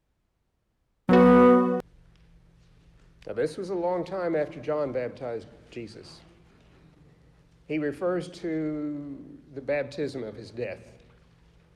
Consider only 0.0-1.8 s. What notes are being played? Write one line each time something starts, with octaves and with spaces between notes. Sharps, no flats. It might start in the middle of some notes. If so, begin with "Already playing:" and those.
F#3 B3 F#4